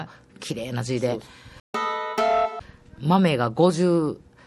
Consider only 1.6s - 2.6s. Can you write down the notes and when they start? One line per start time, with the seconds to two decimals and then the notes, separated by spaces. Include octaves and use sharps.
1.74 A4 B4 D#5
2.18 A4 E5 F5